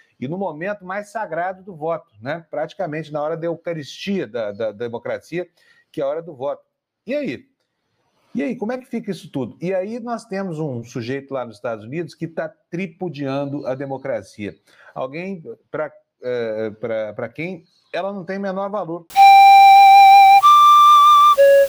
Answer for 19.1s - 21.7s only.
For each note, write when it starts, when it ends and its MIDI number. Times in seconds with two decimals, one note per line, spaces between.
19.17 20.38 79
20.43 21.32 86
21.38 21.63 73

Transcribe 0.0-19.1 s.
E no momento mais sagrado do voto, né? Praticamente na hora da eucaristia da, da, da democracia, que é a hora do voto. E aí? E aí, como é que fica isso tudo? E aí nós temos um sujeito lá nos Estados Unidos que está tripudiando a democracia. Alguém para é, para quem ela não tem menor valor.